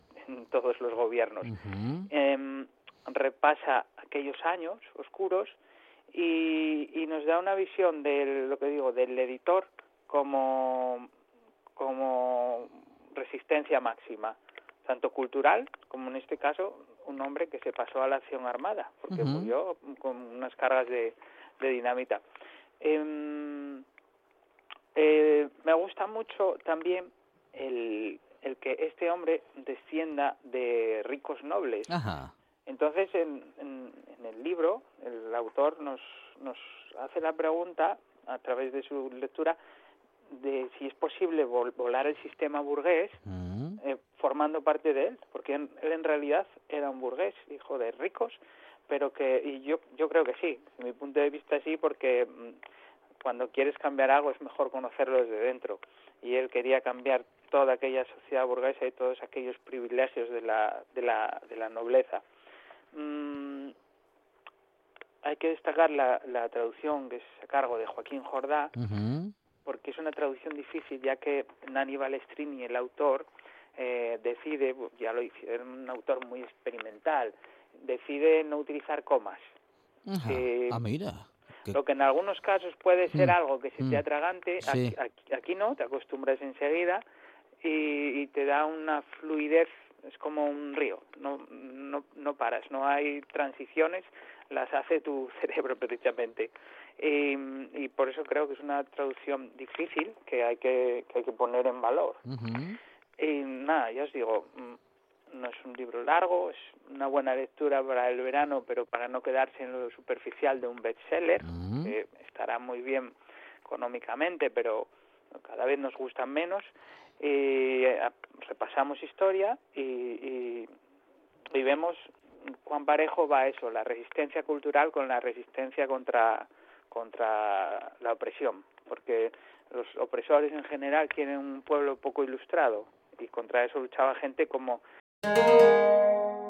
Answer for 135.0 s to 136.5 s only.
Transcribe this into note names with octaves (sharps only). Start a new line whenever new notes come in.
G#3
A#3
B3
G#3